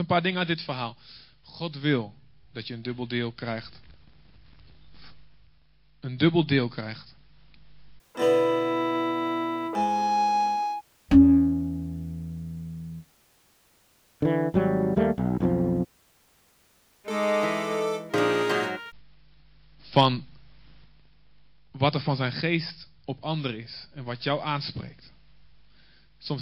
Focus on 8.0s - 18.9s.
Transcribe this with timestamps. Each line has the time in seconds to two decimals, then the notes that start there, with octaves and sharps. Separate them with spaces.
8.17 B2 D3 B3 E4
9.75 G#2 G#5
11.11 E2 C#4
14.22 D3 E3
14.54 G#1 F#3 G3
14.96 D#2 G3 A3 A#3
15.18 B1
15.40 B1 F2 E3 F3
17.08 G#3 D#4 A4 D6
17.43 E3
18.14 A#2 F3 D4 D#4 G#4 A#4 D#6
18.49 G#2 F#3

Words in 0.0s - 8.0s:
een paar dingen uit dit verhaal. God wil dat je een dubbel deel krijgt. Een dubbel deel krijgt.